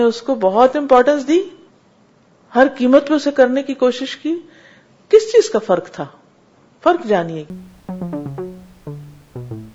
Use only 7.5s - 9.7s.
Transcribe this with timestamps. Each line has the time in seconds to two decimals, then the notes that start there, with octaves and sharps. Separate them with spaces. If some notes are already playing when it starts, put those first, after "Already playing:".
Already playing: F#3
7.89 F#3
8.01 F3
8.13 D3
8.26 C#3
8.38 F#3
8.87 D3
9.35 B2
9.51 A2